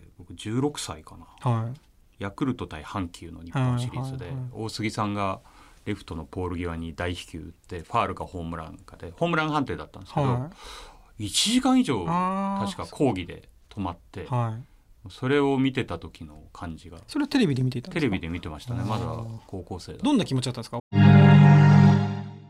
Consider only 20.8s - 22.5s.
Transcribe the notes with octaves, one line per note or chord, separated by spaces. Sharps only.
G#2 D3 G3 F5 G#5 A#5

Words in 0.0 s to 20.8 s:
僕16歳かな。はい。ヤクルト対阪急の日本シリーズで、はいはいはい。大杉さんがレフトのポール際に大飛球打ってファールかホームランかでホームラン判定だったんですけど、は 1時間以上確か講義で止まっていはい。それを見てた時の感じが。それはテレビで見ていたんですか？テレビで見てましたね。まだ高校生だどんな気持ちだったんですか？